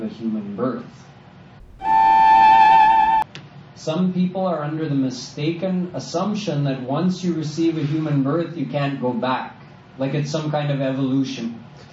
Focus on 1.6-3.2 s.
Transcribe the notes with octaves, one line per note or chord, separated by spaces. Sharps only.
G5 A5